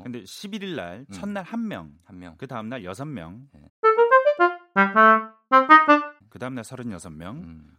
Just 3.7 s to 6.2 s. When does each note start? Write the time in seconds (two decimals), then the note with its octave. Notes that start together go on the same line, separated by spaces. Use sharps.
3.84 A4
3.97 A#4
4.11 C5
4.26 D5
4.40 F4
4.77 G3
4.96 A3
5.52 C4
5.70 D#4
5.89 D4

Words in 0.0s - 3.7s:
근데 11일 날 음. 첫날 한 명, 한 명. 그 다음 날 6명, 예.